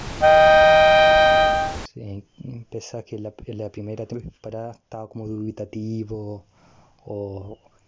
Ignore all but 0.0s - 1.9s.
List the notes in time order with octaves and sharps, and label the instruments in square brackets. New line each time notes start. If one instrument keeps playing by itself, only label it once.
[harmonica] D#5 G5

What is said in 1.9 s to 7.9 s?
pese a que en la primera temporada estaba como dubitativo, o